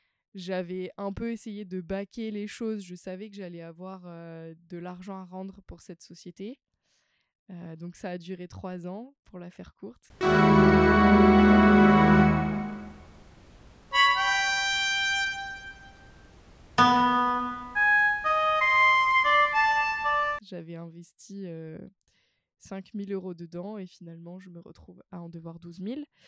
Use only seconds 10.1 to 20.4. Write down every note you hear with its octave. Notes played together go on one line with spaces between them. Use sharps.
D#2 G3 G#3 E4 F#4 C#7
C#5 B5
G5
B3
G#5
D#5
C6
D5
A5
D5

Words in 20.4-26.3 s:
J'avais investi 5 000 euros dedans et finalement je me retrouve à en devoir 12 000.